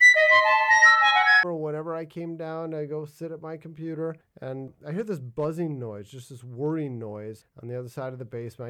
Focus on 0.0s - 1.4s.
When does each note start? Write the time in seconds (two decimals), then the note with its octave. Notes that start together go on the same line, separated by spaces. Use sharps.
0.01 B6
0.16 D#5
0.31 C6
0.44 A5
0.69 A#6
0.85 E6
1.01 G#5
1.15 F#5
1.26 G#6